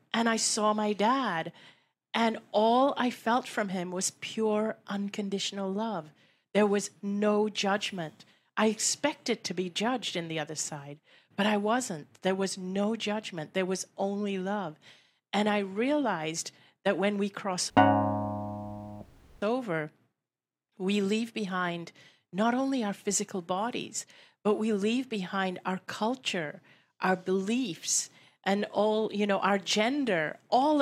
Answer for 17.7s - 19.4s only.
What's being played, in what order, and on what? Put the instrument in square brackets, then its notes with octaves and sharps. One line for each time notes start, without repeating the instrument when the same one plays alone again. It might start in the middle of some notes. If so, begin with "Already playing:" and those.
[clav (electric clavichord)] G#2 A#5 [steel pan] C#4 F#5